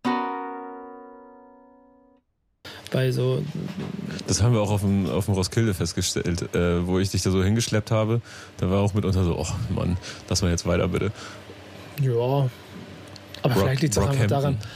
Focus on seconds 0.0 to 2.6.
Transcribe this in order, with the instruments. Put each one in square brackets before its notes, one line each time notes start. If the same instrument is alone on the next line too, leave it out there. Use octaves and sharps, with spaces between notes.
[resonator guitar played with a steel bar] B3 C#4 F#4 A#4